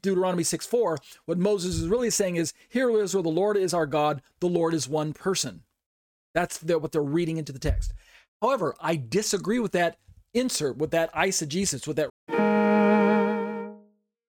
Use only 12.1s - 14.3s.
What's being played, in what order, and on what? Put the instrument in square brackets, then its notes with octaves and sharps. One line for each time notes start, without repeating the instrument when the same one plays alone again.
[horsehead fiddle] G#3 A#4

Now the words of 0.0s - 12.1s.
Deuteronomy 6 4, what Moses is really saying is, Hear, Israel, the Lord is our God, the Lord is one person. That's the, what they're reading into the text. However, I disagree with that insert, with that eisegesis, with that